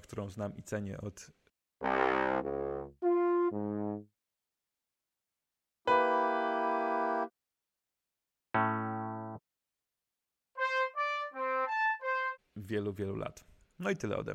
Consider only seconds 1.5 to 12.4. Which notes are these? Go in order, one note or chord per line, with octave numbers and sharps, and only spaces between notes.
C2
C#2
F4
G#2
A#3 E4 G4 B4
A2 A3 C#4
C5
D5
C4
A5
C5